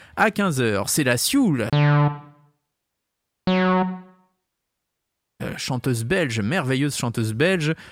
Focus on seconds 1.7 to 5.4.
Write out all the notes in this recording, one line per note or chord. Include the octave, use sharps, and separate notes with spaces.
D3
F#3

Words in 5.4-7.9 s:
chanteuse belge, merveilleuse chanteuse belge,